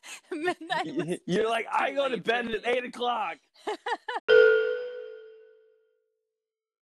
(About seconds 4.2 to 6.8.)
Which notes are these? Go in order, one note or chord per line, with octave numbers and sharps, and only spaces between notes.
A4 B4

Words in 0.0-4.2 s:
midnight You're like, I go to bed at eight o'clock.